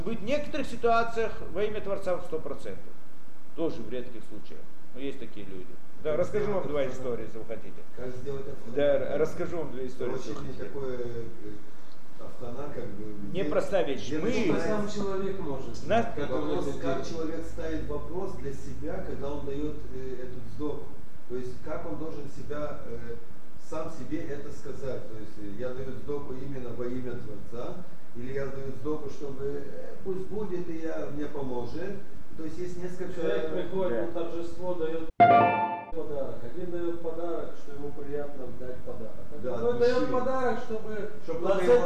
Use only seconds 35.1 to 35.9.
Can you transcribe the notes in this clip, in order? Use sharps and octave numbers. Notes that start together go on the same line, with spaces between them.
F5
D5
A5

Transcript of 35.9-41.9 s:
подарок. Один дает подарок, что ему приятно дать подарок. А Да, дает подарок, чтобы Чтобы на только его